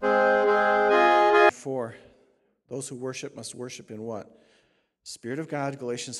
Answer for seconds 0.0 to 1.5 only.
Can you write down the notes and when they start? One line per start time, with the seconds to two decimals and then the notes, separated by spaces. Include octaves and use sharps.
0.02 G#3 C4 G#4 C5
0.46 G#3 C4 G#4 C5
0.89 F4 G#4 D#5 G#5
1.32 F4 G#4 D#5 G#5